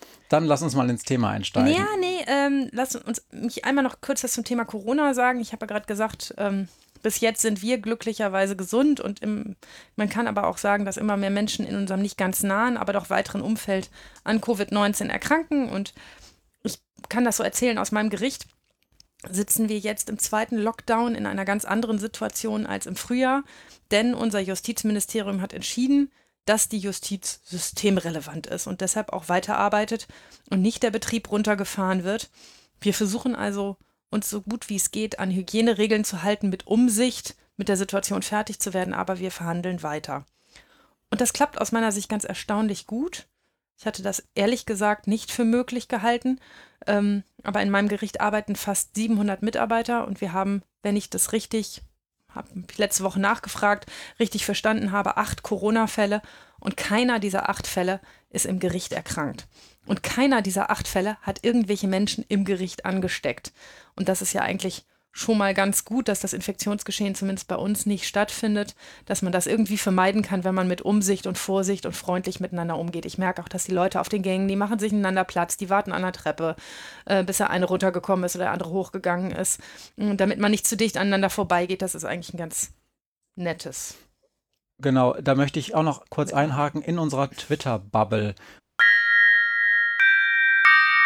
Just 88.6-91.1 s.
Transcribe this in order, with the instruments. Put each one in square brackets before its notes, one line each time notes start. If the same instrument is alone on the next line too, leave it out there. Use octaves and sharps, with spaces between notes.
[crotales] F6 G#6 A#6 B6
G6 A#6 D7
D6 D#6 F6 G6 A#6 C#7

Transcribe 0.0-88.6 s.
Dann lass uns mal ins Thema einsteigen. Ja, nee, ähm, lass uns mich einmal noch kurz was zum Thema Corona sagen. Ich habe ja gerade gesagt, ähm, bis jetzt sind wir glücklicherweise gesund und im, man kann aber auch sagen, dass immer mehr Menschen in unserem nicht ganz nahen, aber doch weiteren Umfeld an Covid-19 erkranken und kann das so erzählen aus meinem Gericht, sitzen wir jetzt im zweiten Lockdown in einer ganz anderen Situation als im Frühjahr, denn unser Justizministerium hat entschieden, dass die Justiz systemrelevant ist und deshalb auch weiterarbeitet und nicht der Betrieb runtergefahren wird. Wir versuchen also, uns so gut wie es geht an Hygieneregeln zu halten, mit Umsicht mit der Situation fertig zu werden, aber wir verhandeln weiter. Und das klappt aus meiner Sicht ganz erstaunlich gut. Ich hatte das ehrlich gesagt nicht für möglich gehalten, ähm, aber in meinem Gericht arbeiten fast 700 Mitarbeiter und wir haben, wenn ich das richtig, habe letzte Woche nachgefragt, richtig verstanden habe, acht Corona-Fälle und keiner dieser acht Fälle ist im Gericht erkrankt. Und keiner dieser acht Fälle hat irgendwelche Menschen im Gericht angesteckt. Und das ist ja eigentlich schon mal ganz gut, dass das Infektionsgeschehen zumindest bei uns nicht stattfindet, dass man das irgendwie vermeiden kann, wenn man mit Umsicht und Vorsicht und freundlich miteinander umgeht. Ich merke auch, dass die Leute auf den Gängen, die machen sich einander Platz, die warten an der Treppe, äh, bis der eine runtergekommen ist oder der andere hochgegangen ist, und damit man nicht zu dicht aneinander vorbeigeht. Das ist eigentlich ein ganz nettes. Genau, da möchte ich auch noch kurz einhaken in unserer Twitter-Bubble.